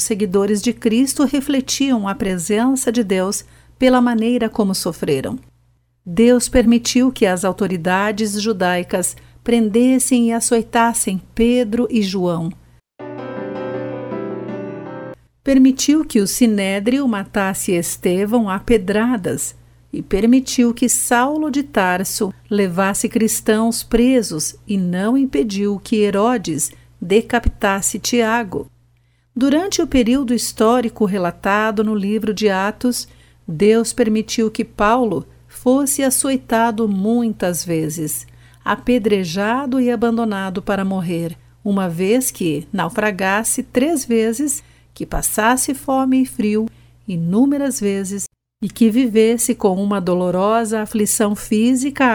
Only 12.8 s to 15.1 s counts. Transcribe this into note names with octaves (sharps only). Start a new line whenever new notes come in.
B2 D4
B3 C4
G3 D4
B2 C4
B2 D4
B3
G3 E4
B2
G3 D4
E3
C3 C4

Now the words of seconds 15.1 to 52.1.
Permitiu que o sinédrio matasse Estevão a pedradas e permitiu que Saulo de Tarso levasse cristãos presos e não impediu que Herodes decapitasse Tiago. Durante o período histórico relatado no livro de Atos, Deus permitiu que Paulo fosse açoitado muitas vezes, apedrejado e abandonado para morrer, uma vez que naufragasse três vezes, que passasse fome e frio inúmeras vezes e que vivesse com uma dolorosa aflição física,